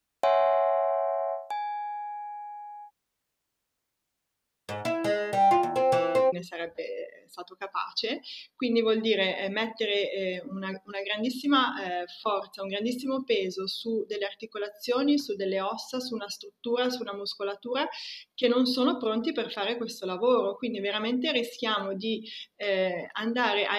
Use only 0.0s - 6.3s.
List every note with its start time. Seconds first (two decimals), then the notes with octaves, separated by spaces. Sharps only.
0.23 C#5 E5 F#5 G#5 C6
1.50 G#5
4.69 G#2
4.85 E4
5.04 G#3
5.33 G3
5.51 F4
5.63 E2
5.76 C4
5.92 E3
6.15 C4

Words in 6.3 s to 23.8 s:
ne sarebbe stato capace, quindi vuol dire eh, mettere eh, una, una, grandissima eh, forza, un grandissimo peso su delle articolazioni, su delle ossa, su una struttura, su una muscolatura che non sono pronti per fare questo lavoro, quindi veramente rischiamo di eh, andare a